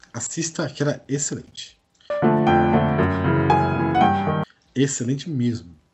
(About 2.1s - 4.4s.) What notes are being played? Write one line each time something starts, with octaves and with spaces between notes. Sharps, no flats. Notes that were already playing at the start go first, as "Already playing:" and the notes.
Already playing: D5
D3 F3 A3
F2 G5
D3 F3 A3
F#2
C#3 E3
F#2 G#5
C#3 E3
F#5
G2 G5
D#3